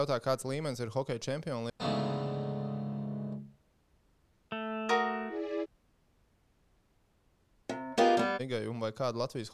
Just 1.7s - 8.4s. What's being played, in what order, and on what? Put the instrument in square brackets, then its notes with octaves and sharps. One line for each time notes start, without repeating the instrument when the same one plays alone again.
[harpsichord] D2 G#2 C#3 E3 A3 B3
[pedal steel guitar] A3
[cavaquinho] F#4 A#4 D#6
[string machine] E4 G#4 D5
[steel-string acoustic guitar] C3
B3 D#4 F4 G4 G#4 A#4
G3 B3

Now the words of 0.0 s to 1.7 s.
jautā, kāds līmenis ir hokeja čempionu